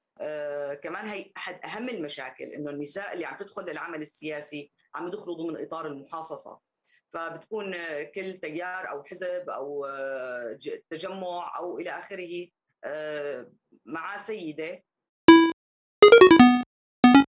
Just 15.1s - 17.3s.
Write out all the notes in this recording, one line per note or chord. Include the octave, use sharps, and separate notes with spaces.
E4
G#4
A#4
F#4
E4
B3
B3
C#4